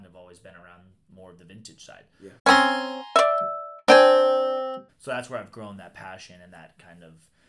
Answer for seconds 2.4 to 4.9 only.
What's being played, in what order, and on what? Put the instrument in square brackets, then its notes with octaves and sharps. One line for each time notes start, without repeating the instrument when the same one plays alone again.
[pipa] C4 C#4 [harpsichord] G#5 A#5 C6
[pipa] D5 E5
[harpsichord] C4 [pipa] D4 G5 G#5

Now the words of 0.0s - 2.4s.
have always been around more of the vintage side. Yeah.